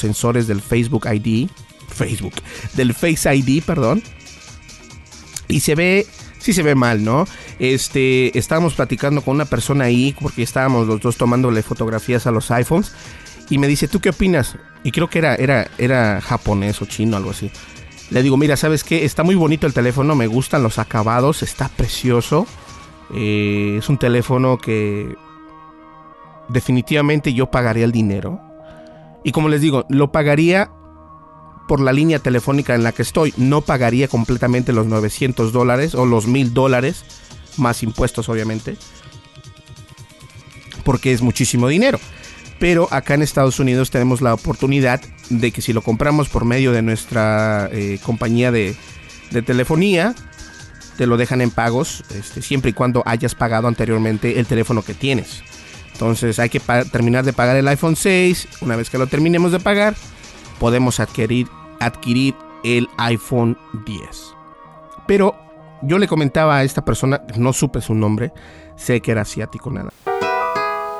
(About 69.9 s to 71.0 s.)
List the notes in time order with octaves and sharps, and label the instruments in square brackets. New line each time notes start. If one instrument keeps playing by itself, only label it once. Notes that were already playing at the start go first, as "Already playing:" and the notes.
[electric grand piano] G4 A#4 F#5
[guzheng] B4 E5
[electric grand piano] D6 D#6
[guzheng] G#4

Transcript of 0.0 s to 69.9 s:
sensores del Facebook ID, Facebook, del Face ID, perdón y se ve, sí se ve mal, ¿no? Este, estábamos platicando con una persona ahí, porque estábamos los dos tomándole fotografías a los iPhones, y me dice, ¿tú qué opinas? Y creo que era, era, era japonés o chino, algo así. Le digo, mira, ¿sabes qué? Está muy bonito el teléfono, me gustan los acabados, está precioso, Eh, es un teléfono que definitivamente yo pagaría el dinero. Y como les digo, lo pagaría por la línea telefónica en la que estoy. No pagaría completamente los 900 dólares o los 1000 dólares, más impuestos obviamente. Porque es muchísimo dinero. Pero acá en Estados Unidos tenemos la oportunidad de que si lo compramos por medio de nuestra eh, compañía de, telefonía, te lo dejan en pagos, este, siempre y cuando hayas pagado anteriormente el teléfono que tienes. Entonces hay que terminar de pagar el iPhone 6. Una vez que lo terminemos de pagar, podemos adquirir, adquirir el iPhone 10. Pero yo le comentaba a esta persona, no supe su nombre, sé que era asiático nada